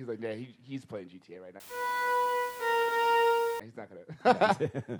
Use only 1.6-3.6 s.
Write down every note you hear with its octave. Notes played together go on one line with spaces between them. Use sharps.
B4
A#4
A#4